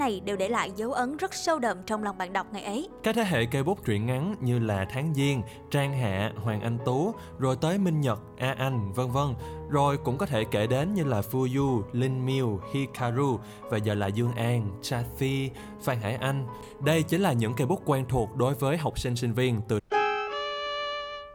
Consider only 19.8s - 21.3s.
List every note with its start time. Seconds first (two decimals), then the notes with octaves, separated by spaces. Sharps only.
19.92 G#4 G5 G#5 E6
20.30 D5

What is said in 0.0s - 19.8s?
này đều để lại dấu ấn rất sâu đậm trong lòng bạn đọc ngày ấy. Các thế hệ cây bút truyện ngắn như là Tháng Giêng, Trang Hạ, Hoàng Anh Tú, rồi tới Minh Nhật, A Anh, vân vân. Rồi cũng có thể kể đến như là Fuyu, Linh Miu, Hikaru và giờ là Dương An, Chathi, Phan Hải Anh. Đây chính là những cây bút quen thuộc đối với học sinh sinh viên từ